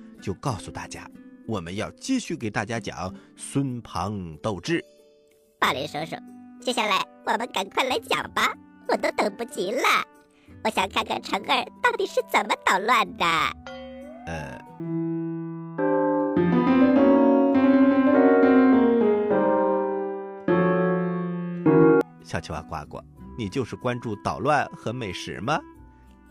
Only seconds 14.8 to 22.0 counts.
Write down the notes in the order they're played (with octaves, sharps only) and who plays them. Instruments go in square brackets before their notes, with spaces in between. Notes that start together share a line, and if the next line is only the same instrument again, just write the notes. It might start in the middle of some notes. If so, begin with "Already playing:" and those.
Already playing: [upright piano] E3
[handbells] D4 G4 C5
[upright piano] F3
B3
C4
D4
[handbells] A#3 D#4 F#4 [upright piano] C#4
[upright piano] C4
C#4
C4
C#4
C4
D4
[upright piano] C#4 [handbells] F#4 A#4 D#5 F#5
[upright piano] C4
A#3
G#3
[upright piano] G3 [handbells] D#4 G4 C5
[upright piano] F3 [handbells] F#4 A4 C#5
[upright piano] E3 [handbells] C#4 F#4 A#4